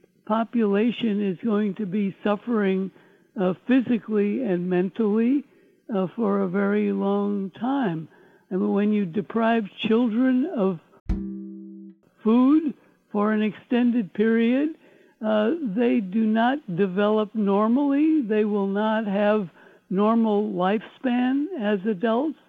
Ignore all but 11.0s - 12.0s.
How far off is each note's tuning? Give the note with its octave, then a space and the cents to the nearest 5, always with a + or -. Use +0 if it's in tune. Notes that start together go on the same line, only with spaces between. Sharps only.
G3 +0 E4 -15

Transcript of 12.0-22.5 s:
food for an extended period, uh, they do not develop normally. They will not have normal lifespan as adults.